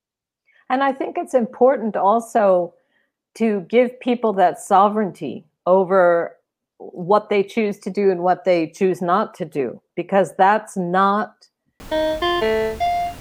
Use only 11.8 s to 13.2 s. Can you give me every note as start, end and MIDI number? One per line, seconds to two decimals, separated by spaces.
11.91 12.14 63
12.22 12.38 65
12.42 12.70 57
12.80 13.08 77